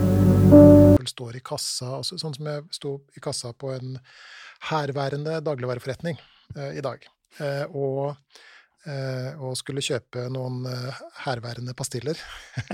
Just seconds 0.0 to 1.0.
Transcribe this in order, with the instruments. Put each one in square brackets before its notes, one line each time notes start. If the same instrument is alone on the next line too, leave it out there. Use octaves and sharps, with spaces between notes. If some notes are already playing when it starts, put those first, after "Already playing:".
Already playing: [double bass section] G1 G2 D3 F#3
[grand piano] D4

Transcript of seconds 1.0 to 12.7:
står i kassa, altså, sånn som jeg sto i kassa på en herværende dagligvareforretning eh, i dag, eh, og, eh, og skulle kjøpe noen eh, herværende pastiller